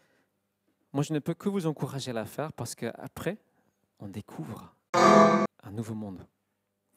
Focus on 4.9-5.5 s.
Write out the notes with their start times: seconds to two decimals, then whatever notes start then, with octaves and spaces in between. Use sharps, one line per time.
4.94 F3
4.97 B3
5.00 G3
5.03 E3
5.06 G#2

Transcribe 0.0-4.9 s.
Moi, je ne peux que vous encourager à la faire parce qu'après, on découvre